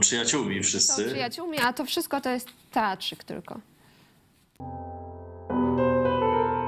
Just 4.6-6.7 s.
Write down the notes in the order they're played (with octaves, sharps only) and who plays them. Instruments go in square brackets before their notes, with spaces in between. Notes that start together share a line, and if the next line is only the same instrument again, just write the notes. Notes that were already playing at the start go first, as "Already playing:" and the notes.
Already playing: [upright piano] F2 C3 B3
E2 B2 G3 B4
C5
B4
A4
A#4